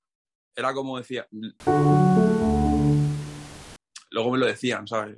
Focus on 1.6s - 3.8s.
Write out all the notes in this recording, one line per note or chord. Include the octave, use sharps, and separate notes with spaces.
D3 F#4 F#5
F#3
A3
D2
D3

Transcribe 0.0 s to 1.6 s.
era como decía,